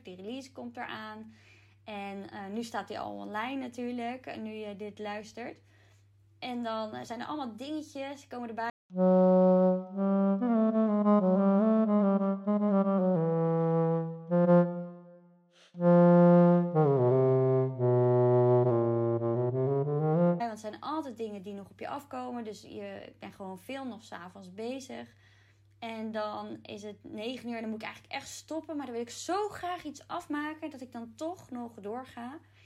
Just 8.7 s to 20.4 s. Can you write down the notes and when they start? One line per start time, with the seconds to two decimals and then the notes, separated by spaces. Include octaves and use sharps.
8.93 F#3
9.90 G3
10.41 B3
10.48 A#3
10.56 A3
10.72 A3
10.88 G#3
11.04 G#3
11.21 F#3
11.37 G3
11.61 A3
11.86 G#3
12.02 G3
12.18 G3
12.47 G#3
12.59 G#3
12.71 G3
12.83 G3
13.00 F#3
13.16 E3
14.30 F3
14.46 F3
15.77 F3
16.74 D#3
16.87 C#3
16.99 B2
17.11 C3
17.72 B2
18.65 B2
18.70 A#2
19.18 A#2
19.35 B2
19.51 C3
19.68 C#3
19.84 D3
20.00 D#3
20.17 F3